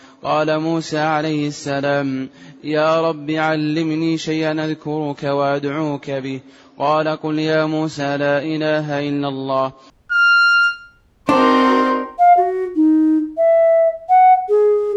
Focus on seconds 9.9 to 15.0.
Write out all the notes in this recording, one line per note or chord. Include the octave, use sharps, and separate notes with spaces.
F6
C4 D4 D#4 F#4 A#4 C5 C6
F5
F#4
D#4
E5
F#5
G#4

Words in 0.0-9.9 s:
قال موسى عليه السلام يا رب علمني شيئا أذكرك وأدعوك به. قال قل يا موسى لا إله إلا الله.